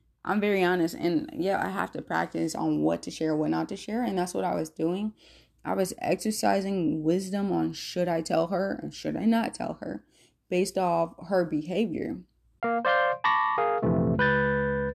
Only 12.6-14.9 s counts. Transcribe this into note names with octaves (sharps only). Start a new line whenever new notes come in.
A#3 F5
C5 D5 F5 C6 G6
A5 B5 C#6 D6 A#6
G#4 A#4 F5
A#1 F2 C3 E3 A3
C#2 B4 G6 A6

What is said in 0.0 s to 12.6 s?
I'm very honest and yeah, I have to practice on what to share, what not to share, and that's what I was doing. I was exercising wisdom on should I tell her and should I not tell her based off her behavior.